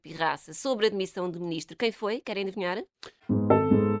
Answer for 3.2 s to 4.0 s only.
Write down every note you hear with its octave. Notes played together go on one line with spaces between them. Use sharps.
G#2 G#3 B3
G#1 A4
G#2 G#3 B3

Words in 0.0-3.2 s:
pirraça sobre a demissão do ministro, quem foi? Querem adivinhar?